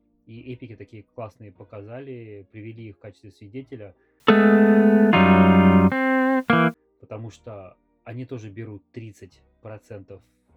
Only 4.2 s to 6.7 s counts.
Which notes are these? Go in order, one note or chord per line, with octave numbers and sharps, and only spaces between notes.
G#3 A3 B3 G#4 A4
F#2 F#3 G3 D#4 F4
C4
E3 A#3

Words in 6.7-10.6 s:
потому что они тоже берут 30%